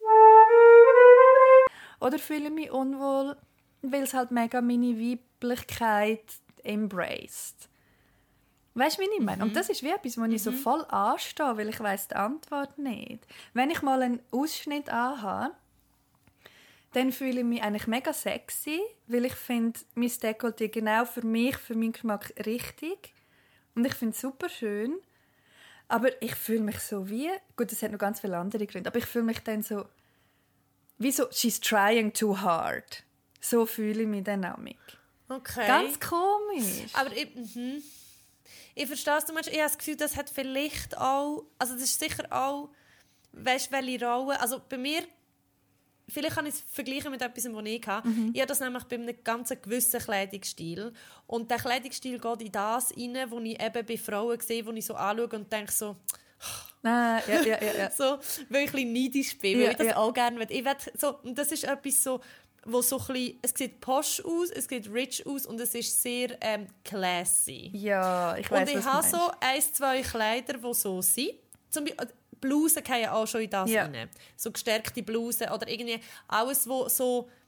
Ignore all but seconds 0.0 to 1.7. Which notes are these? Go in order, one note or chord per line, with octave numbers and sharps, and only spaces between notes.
A4
A#4
C5
B4
C5
C#5
C5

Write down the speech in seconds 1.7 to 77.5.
oder fühle ich mich unwohl, weil es halt mega meine Weiblichkeit embraced. Weißt du, wie ich meine? Und das ist wie etwas, wo ich so voll anstehe, weil ich weiß die Antwort nicht. Wenn ich mal einen Ausschnitt anhabe, dann fühle ich mich eigentlich mega sexy, weil ich finde, mein Dekolleté genau für mich, für meinen Geschmack richtig. Und ich finde es super schön. Aber ich fühle mich so wie, gut, das hat noch ganz viele andere Gründe, aber ich fühle mich dann so, wie so, she's trying too hard. So fühle ich mich dann auch. Okay. Ganz komisch. Aber ich, mhm. ich verstehe es, du meinst, ich habe das Gefühl, das hat vielleicht auch, also das ist sicher auch, weißt du, welche Rolle, also bei mir, vielleicht kann ich es vergleichen mit etwas, was ich hatte. Ich habe das nämlich bei einem ganz gewissen Kleidungsstil und der Kleidungsstil geht in das rein, wo ich eben bei Frauen sehe, wo ich so anschaue und denke so, Ah, ja, ja, ja, ja. so, weil ich ein bisschen neidisch bin, weil Ja, ich das ja. auch gerne will. Ich will so, und das ist etwas so, wo so ein bisschen, es sieht posh aus, es sieht rich aus und es ist sehr ähm, classy. Ja, ich weiß Und ich habe so ein, zwei Kleider, die so sind. Zum Beispiel, Blusen gehen auch schon in das Ja. rein. So gestärkte Blusen oder irgendwie alles, wo so